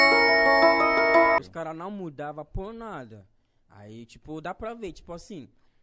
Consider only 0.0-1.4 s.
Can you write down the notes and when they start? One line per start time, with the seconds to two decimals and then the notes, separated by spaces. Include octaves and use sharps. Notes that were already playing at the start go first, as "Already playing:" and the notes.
Already playing: C#4 E4 A#6 C#7
0.11 A#4
0.28 E4
0.45 C#4
0.62 E4
0.80 D#5
0.97 A#4
1.14 E4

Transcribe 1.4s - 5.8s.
os caras não mudavam por nada. Aí, tipo, dá pra ver, tipo assim,